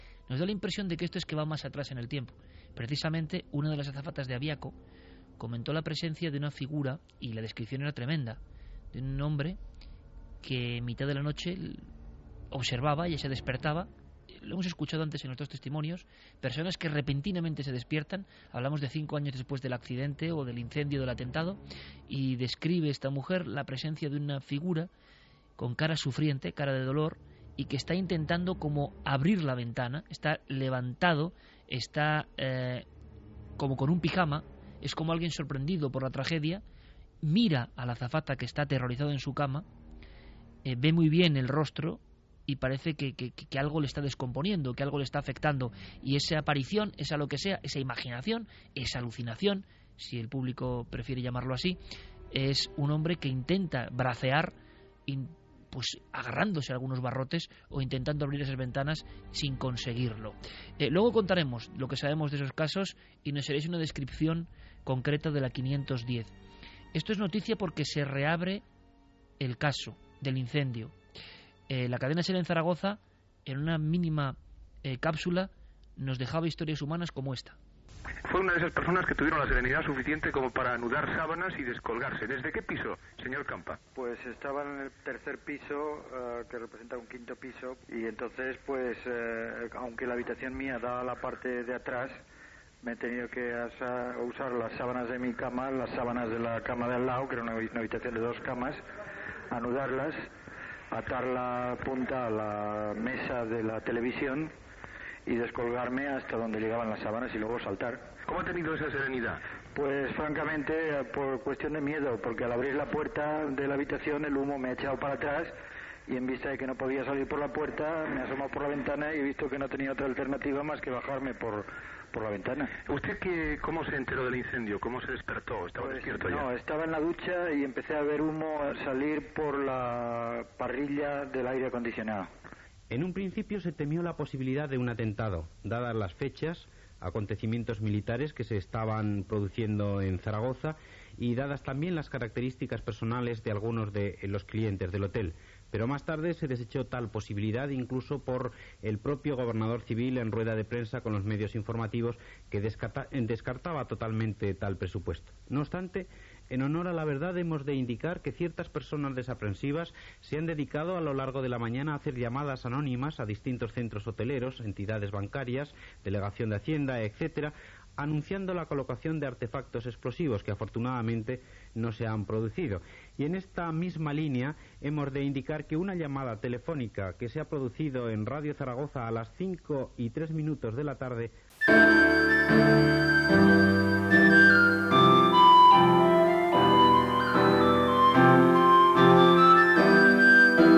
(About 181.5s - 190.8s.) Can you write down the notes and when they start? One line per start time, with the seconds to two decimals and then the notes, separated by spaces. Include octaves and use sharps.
181.61 A6
181.67 D2 D3 A3 E4 G6
181.87 G6
182.08 G6
182.28 A6
182.48 D2 D3 A3 E4 G6
183.29 G2 E3 G3
184.10 G2 E3 G3 A6
184.30 G6
184.50 F6
184.91 C2 C3 F3 D6
185.32 B5
185.71 C2 C3 F3 G5
185.98 E5
186.26 F5
186.52 E2 B2 G3 B3 D4 B5
186.93 C6
187.20 G6
187.27 F6
187.33 E2 B2 G3 B3 D4 E6
187.61 D6
187.88 C6
188.14 C3 F3 C4 G4
188.55 C6
188.95 C3 F3 C4 G4 D6
189.15 D6
189.36 E6
189.55 A6
189.76 E3 G3 B3 E4 G6
190.17 G6
190.58 E3 G3 B3 E4 F6